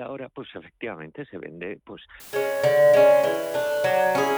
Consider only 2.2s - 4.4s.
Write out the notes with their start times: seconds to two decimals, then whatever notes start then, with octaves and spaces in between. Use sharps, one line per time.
2.33 G#3 C#4
2.64 D3
2.93 G#3 C#4
3.24 E3
3.54 A3 D4
3.84 F#3
4.15 C#4 E4 G#4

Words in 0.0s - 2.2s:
ahora, pues efectivamente se vende, pues